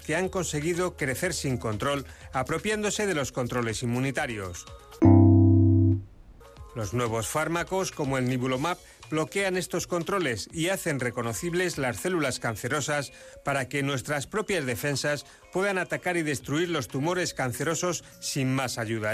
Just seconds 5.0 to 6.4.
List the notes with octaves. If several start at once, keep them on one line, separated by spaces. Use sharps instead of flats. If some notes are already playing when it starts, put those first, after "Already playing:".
G2 C4 E4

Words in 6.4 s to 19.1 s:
Los nuevos fármacos, como el Nibulomab, bloquean estos controles y hacen reconocibles las células cancerosas para que nuestras propias defensas puedan atacar y destruir los tumores cancerosos sin más ayuda